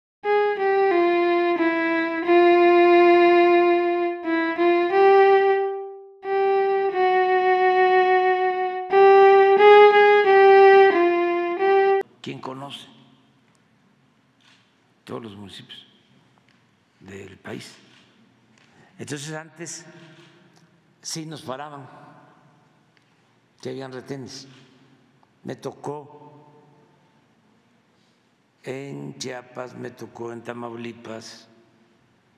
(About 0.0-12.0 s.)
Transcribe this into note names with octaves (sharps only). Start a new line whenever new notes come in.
G#4
G4
F4
E4
F4
E4
F4
G4
G4
F#4
G4
G#4
G#4
G4
F4
G4